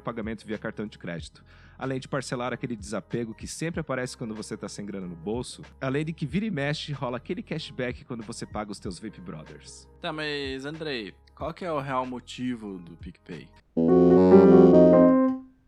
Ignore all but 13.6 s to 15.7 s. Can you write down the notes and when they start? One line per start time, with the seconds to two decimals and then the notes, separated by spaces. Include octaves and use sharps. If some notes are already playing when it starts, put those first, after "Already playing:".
13.76 E2
13.88 F2 F#4
14.10 F#4
14.17 F#2
14.31 G3
14.45 F2
14.51 F#4
14.73 F2 D#4
14.93 C4